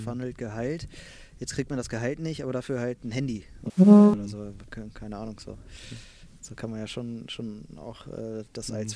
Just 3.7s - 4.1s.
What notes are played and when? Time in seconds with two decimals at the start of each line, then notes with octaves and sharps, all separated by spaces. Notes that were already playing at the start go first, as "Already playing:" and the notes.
3.78 F#3
3.85 G#3